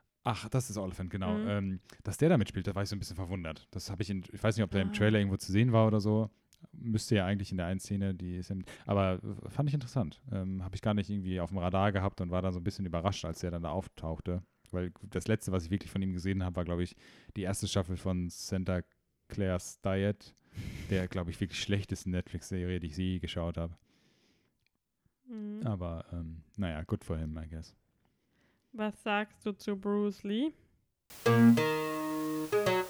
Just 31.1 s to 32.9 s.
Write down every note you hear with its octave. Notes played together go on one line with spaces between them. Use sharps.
A#2 A#3
D#3
G#3
F#3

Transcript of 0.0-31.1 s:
Ach, das ist Oliphant, genau, Mhm. ähm, dass der da mitspielt, da war ich so ein bisschen verwundert. Das habe ich, in, ich weiß nicht, ob der im Ah. Trailer irgendwo zu sehen war oder so. Müsste ja eigentlich in der einen Szene, die ist im, aber fand ich interessant. Ähm, habe ich gar nicht irgendwie auf dem Radar gehabt und war dann so ein bisschen überrascht, als der dann da auftauchte. Weil das letzte, was ich wirklich von ihm gesehen habe, war, glaube ich, die erste Staffel von Santa Claire's Diet, der, glaube ich, wirklich schlechteste Netflix-Serie, die ich je geschaut habe. Mhm. Aber ähm, naja, good for him, I guess. Was sagst du zu Bruce Lee?